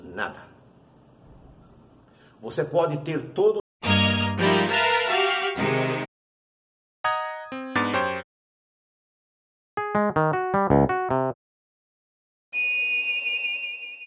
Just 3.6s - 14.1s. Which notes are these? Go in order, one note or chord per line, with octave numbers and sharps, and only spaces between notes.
G2 A#3 D#5 A#5 F6 G#6
F3 G3 G#3 A#3 D#4 E4
A#4 B4 E5 F5 A5 A#5
F#4 G4 F5
C3 D#3 G#3 D#4
D#5 F#5 A#5 D#6 G#6
C4
G#2 B3 D4 D6 A6
F#2 G4 C5 C#5 G5 G6
G#4
G#3
D#3
F#4
G3
C#2
F#4
C3
D#7 F7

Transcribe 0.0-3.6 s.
nada. Você pode ter todo